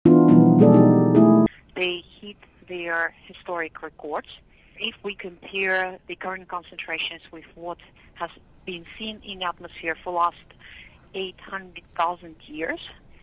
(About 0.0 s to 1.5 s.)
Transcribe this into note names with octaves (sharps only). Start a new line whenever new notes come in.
E3 B3 D4 E4 F4
B2 E3 F3 G3 B3 D#4
B2 G#3 G#4 A4 D5
B2 D#4 G4
A3 E4 G#4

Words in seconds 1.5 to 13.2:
they hit their historic records. If we compare the current concentrations with what has been seen in atmosphere for last 800,000 years,